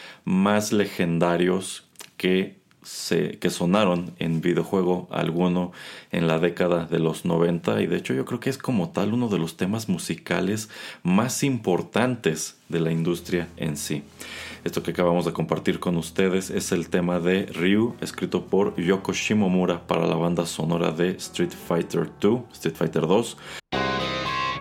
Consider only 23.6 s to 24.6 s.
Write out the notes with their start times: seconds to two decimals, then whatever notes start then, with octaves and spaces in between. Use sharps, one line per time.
23.73 C2 G#3 A#3 F#4 G#4 F#6
24.00 E3 D#4 C5
24.26 D#3 C#4 C5 C#6